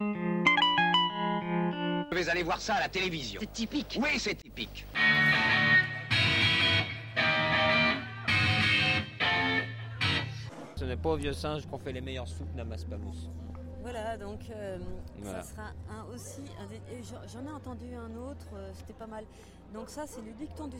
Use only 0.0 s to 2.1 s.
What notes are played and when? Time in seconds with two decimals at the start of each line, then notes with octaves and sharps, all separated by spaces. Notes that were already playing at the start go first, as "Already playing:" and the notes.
Already playing: G#3
0.15 F3
0.46 D4 C6
0.57 G#5
0.62 B5
0.78 F3 G#5
0.94 B5
1.10 G#3
1.42 F3
1.73 D4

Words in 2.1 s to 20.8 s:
vais aller voir ça à la télévision. C'est typique Oui, c'est typique. Ce n'est pas au vieux singe qu'on fait les meilleures soupes Namaspamous. Voilà, donc euh, Voilà. ça sera un aussi. J'en ai entendu un autre, euh, c'était pas mal. Donc ça, c'est le dicton du